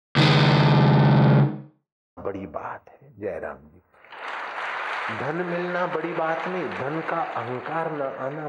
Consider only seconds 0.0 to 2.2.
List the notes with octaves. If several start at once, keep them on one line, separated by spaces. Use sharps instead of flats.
C#2 D#3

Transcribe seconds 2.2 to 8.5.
बड़ी बात है। जयराम जी। धन मिलना बड़ी बात नहीं, धन का अहंकार न आना